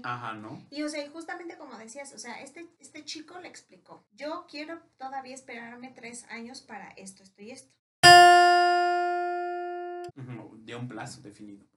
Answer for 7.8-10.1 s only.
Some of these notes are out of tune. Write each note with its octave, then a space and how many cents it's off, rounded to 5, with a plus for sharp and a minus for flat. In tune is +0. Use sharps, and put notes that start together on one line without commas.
F4 +15